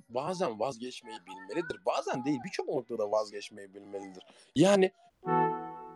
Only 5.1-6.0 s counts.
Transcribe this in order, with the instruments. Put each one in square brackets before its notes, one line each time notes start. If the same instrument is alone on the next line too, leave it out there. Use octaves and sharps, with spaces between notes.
[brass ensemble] E3 B3 F#4 A4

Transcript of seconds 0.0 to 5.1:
Bazen vazgeçmeyi bilmelidir. Bazen değil birçok noktada vazgeçmeyi bilmelidir. Yani